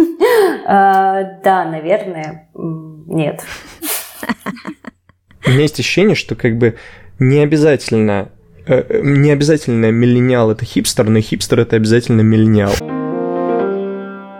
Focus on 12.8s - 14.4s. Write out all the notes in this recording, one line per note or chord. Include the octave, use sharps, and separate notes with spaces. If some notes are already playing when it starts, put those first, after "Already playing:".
Already playing: D#3 A#3
C4
F3 A#3
C4
A#3
G3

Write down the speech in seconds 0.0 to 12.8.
Э, да, наверное, нет. У меня есть ощущение, что как бы не обязательно не обязательно миллениал это хипстер, но хипстер это обязательно миллениал.